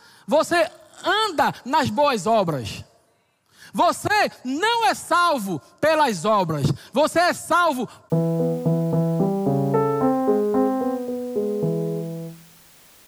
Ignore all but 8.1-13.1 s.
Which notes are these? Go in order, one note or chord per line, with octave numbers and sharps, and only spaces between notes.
E3
B3
E3
E3
G3
C#3
A4
C4
G#3
C4
B3
B3
G#3
E3